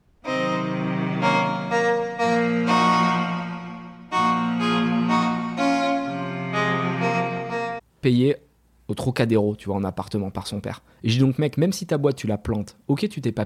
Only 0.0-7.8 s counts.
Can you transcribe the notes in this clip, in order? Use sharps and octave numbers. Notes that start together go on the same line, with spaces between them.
C3 D#3 F#3 C4 D#4
A#3 C#4
A#3
A#2 F3 A#3
D#4 F#4
A#2 F3 D#4 F#4
F4 G#4
D#4 F#4
C#4 F4
C3 F3
G#3
A#3
A#3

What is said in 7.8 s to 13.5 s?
payés au Trocadéro, tu vois, en appartement par son père. Et j'ai donc mec, même si ta boîte tu la plantes, ok tu t'es pas